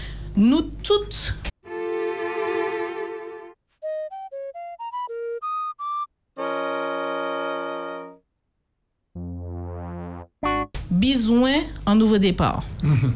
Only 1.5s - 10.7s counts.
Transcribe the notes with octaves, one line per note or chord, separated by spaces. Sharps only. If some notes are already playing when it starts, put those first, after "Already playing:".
F4 G4 A4
D#5
G5
C#5
F5
A#5
B5
A#4
D#6
D6
F3 C#4 A#4 D#5
F2
G#1 D4 F#4